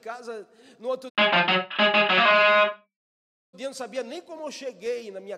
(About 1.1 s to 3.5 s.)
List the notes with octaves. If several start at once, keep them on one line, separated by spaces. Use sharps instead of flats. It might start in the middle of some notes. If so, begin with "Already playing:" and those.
G#3
F3
F#3
G#3
G#3
F#3
A#3
G#3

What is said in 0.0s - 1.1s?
casa, no outro